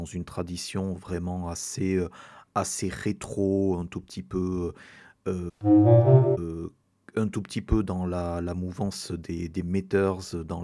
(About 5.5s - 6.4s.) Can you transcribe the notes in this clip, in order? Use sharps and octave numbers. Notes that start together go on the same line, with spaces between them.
G#2
A#2
C3